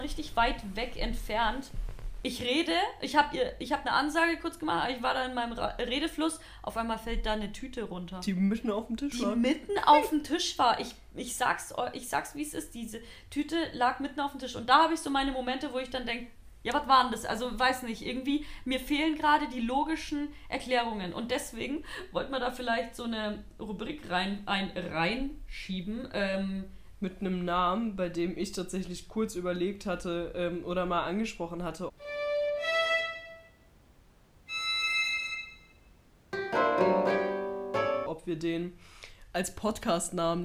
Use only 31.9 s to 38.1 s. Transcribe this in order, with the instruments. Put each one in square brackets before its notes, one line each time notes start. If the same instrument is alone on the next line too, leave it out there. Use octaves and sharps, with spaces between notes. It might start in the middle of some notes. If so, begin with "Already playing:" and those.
[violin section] D5
E5
[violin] E6 C7
[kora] G4
A#3 D4 E4 C5
F#3 G3
B3 G4 C#5 G5
C#4 A4 C#5 D5